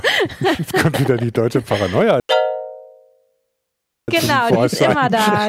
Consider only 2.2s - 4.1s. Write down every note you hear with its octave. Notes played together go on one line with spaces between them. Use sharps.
A#4 C5 D#5 F#5 A#5 F6